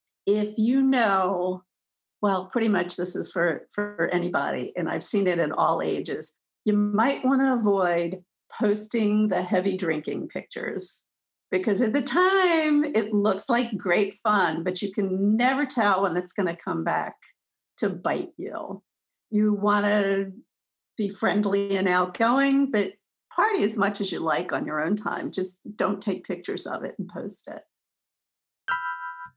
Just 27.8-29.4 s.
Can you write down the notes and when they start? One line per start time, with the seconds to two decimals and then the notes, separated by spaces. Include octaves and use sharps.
28.68 B5 E6 F6 G6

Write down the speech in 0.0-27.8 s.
if you know well pretty much this is for for anybody and I've seen it at all ages. You might want to avoid posting the heavy drinking pictures because at the time it looks like great fun, but you can never tell when it's going to come back to bite you. You want to be friendly and outgoing, but party as much as you like on your own time. Just don't take pictures of it and post it.